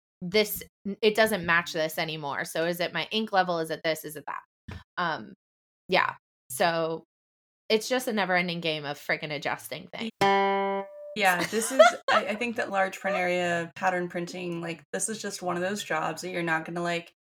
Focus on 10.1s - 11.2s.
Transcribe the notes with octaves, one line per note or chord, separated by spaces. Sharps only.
G3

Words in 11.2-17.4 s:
Yeah, this is. I, I think that large print area pattern printing, like this is just one of those jobs that you're not going to like